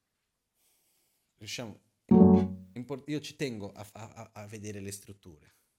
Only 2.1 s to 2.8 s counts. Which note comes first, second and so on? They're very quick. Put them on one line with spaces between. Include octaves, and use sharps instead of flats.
F#3 A3 G3 F#2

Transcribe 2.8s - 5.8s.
io ci tengo a, a, a vedere le strutture